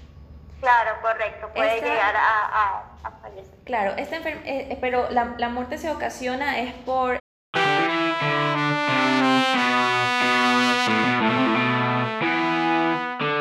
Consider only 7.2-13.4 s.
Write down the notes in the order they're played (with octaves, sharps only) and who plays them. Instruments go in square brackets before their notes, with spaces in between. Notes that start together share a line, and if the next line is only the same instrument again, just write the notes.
[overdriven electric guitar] E3 [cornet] G4
[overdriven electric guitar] D3
E3
[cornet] E4
[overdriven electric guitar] D3
[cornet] D4
[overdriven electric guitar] C3
[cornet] C4
[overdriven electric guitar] B2 [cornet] B3
[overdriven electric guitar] B2
[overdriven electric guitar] A2 [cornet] B3
[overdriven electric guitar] B2
[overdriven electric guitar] A2 [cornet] A3
[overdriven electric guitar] B2
C3
A2
B2
[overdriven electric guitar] E3 [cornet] B3
[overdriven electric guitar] D3